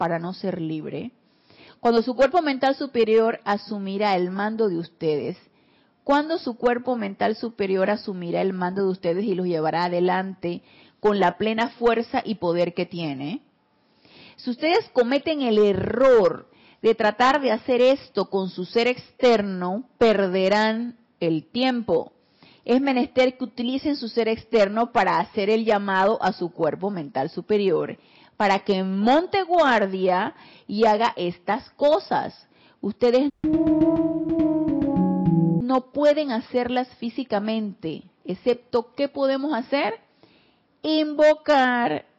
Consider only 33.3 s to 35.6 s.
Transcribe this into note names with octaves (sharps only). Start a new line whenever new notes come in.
D#4
E4
D#4
E4
E4
E4
D#4
C#4
C#4
F#3
E3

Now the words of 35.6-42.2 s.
no pueden hacerlas físicamente, excepto ¿qué podemos hacer? Invocar